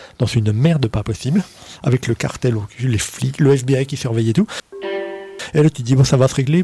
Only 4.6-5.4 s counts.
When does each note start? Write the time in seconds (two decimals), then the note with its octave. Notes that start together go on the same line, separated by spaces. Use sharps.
4.72 G4
4.83 G3 F4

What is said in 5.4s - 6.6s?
Et là, tu dis bon, ça va se régler.